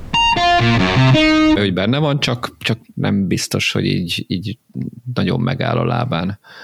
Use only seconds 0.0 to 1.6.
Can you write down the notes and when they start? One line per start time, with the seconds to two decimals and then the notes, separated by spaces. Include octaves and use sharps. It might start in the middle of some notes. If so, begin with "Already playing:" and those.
0.14 A#5
0.37 F4
0.60 A#2
0.79 F#2
0.96 C3
1.14 D#4